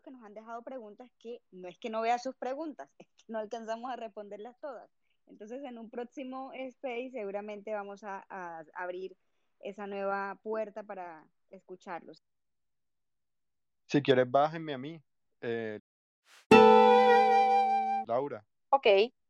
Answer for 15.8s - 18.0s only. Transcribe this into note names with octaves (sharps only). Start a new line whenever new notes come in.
A3 A4 B4 G5 E7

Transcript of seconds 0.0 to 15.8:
que nos han dejado preguntas, que no es que no vea sus preguntas, es que no alcanzamos a responderlas todas. Entonces, en un próximo space seguramente vamos a, abrir esa nueva puerta para escucharlos. Si quieres, bájenme a mí, eh,